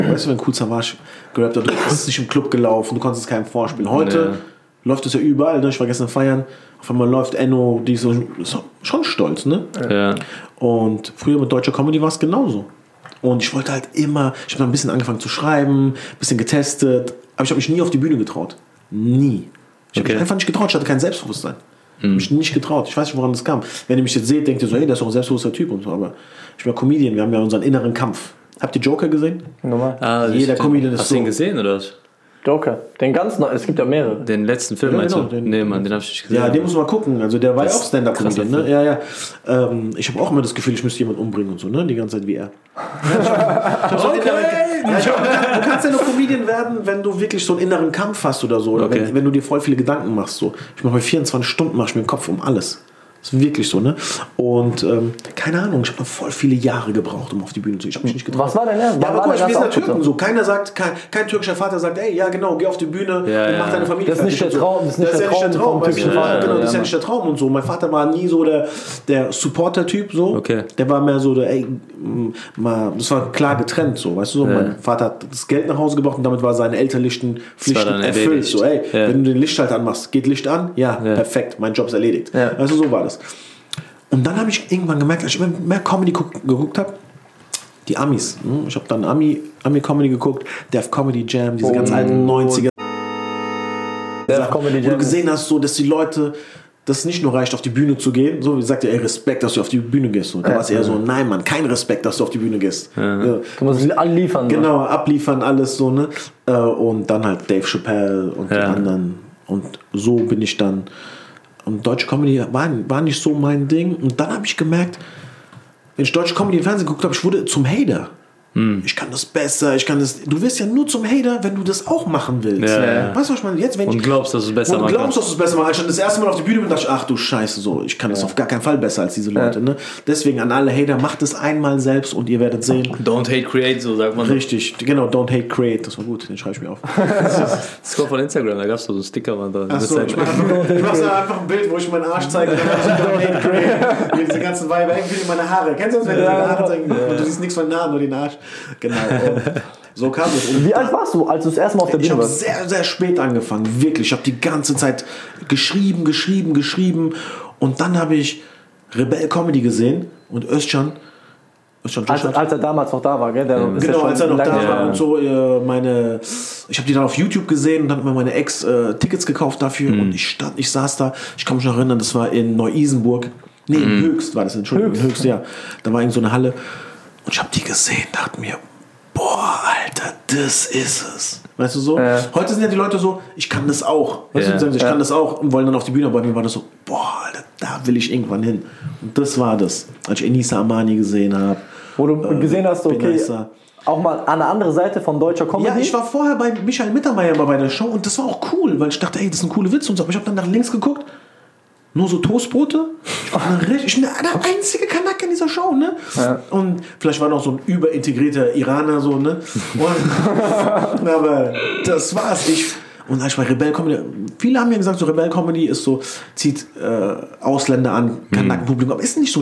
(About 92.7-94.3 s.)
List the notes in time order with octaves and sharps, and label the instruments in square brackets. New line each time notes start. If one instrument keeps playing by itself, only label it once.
[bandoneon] G#2 B3 A4 A#5 D#6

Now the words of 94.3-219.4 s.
Def Sachen, wo du gesehen hast, so, dass die Leute das nicht nur reicht, auf die Bühne zu gehen, so wie sagt ihr, ey, Respekt, dass du auf die Bühne gehst. So. Da war es eher so, nein, Mann, kein Respekt, dass du auf die Bühne gehst. Ja. Du musst alle liefern. Genau, abliefern, alles so, ne? Äh, Und dann halt Dave Chappelle und die Ja. anderen. Und so bin ich dann. Und deutsche Comedy war, war nicht so mein Ding. Und dann habe ich gemerkt, wenn ich deutsche Comedy im Fernsehen geguckt habe, ich wurde zum Hater. Ich kann das besser, ich kann das. Du wirst ja nur zum Hater, wenn du das auch machen willst. Ja, ja. Weißt du, was ich meine? Jetzt, wenn Und ich, glaubst, dass du es besser und machen glaubst, kannst. dass du es besser machst. Als ich dann das erste Mal auf die Bühne bin, dachte ich, ach du Scheiße, so, ich kann das auf gar keinen Fall besser als diese Leute. Ne? Deswegen an alle Hater, macht es einmal selbst und ihr werdet sehen. Don't hate, create, so sagt man. Richtig, genau, don't hate, create, das war gut, den schreibe ich mir auf. Das kommt von Instagram, da gab es so einen Sticker. Man, da ich mache einfach, ich mach so einfach ein Bild, wo ich meinen Arsch zeige. und dann so don't hate, create. Diese ganzen Weiber, irgendwie meine Haare. Kennst du das, wenn du deine Haare zeigen und du siehst nichts von den Haaren, nur den Arsch? Genau. Und so kam es. Und Wie alt warst du, als du das erste Mal auf der ich Bühne habe warst? sehr, sehr spät angefangen, wirklich. Ich habe die ganze Zeit geschrieben, geschrieben, geschrieben. Und dann habe ich Rebell Comedy gesehen und Özcan. Özcan Als, als er damals noch da war, gell? Der ja Genau, als er noch da war Ja. und so, äh, meine, ich habe die dann auf YouTube gesehen und dann hat mir meine Ex äh, Tickets gekauft dafür und ich stand, ich saß da, ich kann mich noch erinnern, das war in Neu-Isenburg, nee, in Höchst war das, Entschuldigung, in Höchst, ja, da war irgend so eine Halle und ich habe die gesehen, dachte mir, boah, Alter, das ist es. Weißt du so? Ja. Heute sind ja die Leute so, ich kann das auch. Weißt Ja. du, sagen, ich kann das auch und wollen dann auf die Bühne, aber bei mir war das so, boah, Alter, da will ich irgendwann hin. Und das war das, als ich Enisa Amani gesehen habe. Wo du gesehen hast, okay, Benessa. auch mal an der anderen Seite von deutscher Comedy. Ja, ich war vorher bei Michael Mittermeier mal bei der Show und das war auch cool, weil ich dachte, ey, das sind coole Witze und so. Aber ich habe dann nach links geguckt, nur so Toastbrote. Ich eine bin der einzige Kanake in dieser Show, ne? Ja. Und vielleicht war noch so ein überintegrierter Iraner, so, ne? Und, aber das war's. Ich, und als ich bei Rebell Comedy, viele haben ja gesagt, so Rebell Comedy ist so, zieht äh, Ausländer an, Kanakenpublikum, aber ist nicht so.